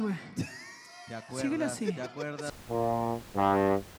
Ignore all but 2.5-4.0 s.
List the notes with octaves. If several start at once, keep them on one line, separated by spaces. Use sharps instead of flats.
A#2
G2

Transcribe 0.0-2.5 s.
güey. ¿Te acuerdas? Síguele así. ¿Te acuerdas?